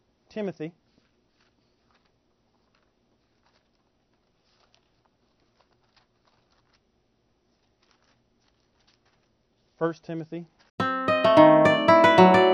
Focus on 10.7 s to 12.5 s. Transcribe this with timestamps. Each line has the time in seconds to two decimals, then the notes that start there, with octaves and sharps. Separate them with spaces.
10.80 C4
11.08 D#5
11.24 A3
11.37 D#3
11.65 D5
11.88 E4
12.04 B4
12.18 F#3
12.34 D5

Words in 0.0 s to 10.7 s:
Timothy. First Timothy